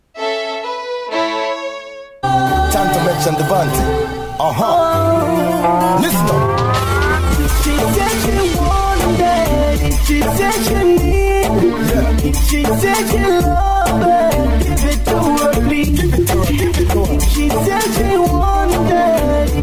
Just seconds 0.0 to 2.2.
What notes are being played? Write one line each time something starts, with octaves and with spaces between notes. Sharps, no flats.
C#4 A4 E5
B4
A3 E4 A4 C#5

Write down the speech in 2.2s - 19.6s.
time to mention the bounty. Uh huh. Listen up. She said she wanted it. She said she need. She said she love it. Give it to her, please. Give it to her, give it to her. She said she wanted.